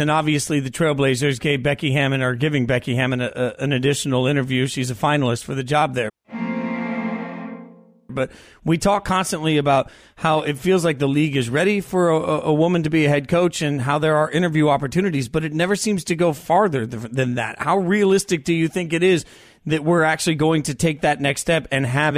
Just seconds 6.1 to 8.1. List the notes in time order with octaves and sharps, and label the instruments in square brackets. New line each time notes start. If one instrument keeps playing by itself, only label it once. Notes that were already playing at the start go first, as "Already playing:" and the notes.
[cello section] F3 A3 A#3 C4 C#4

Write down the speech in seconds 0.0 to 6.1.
and obviously the Trailblazers gave Becky Hammon or giving Becky Hammon a, a, an additional interview. She's a finalist for the job there,